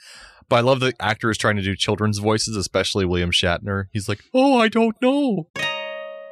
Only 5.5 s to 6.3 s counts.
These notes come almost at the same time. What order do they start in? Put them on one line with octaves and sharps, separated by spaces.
C#5 D#5 A#5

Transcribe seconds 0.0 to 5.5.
But I love the actor is trying to do children's voices, especially William Shatner. He's like, "Oh, I don't know.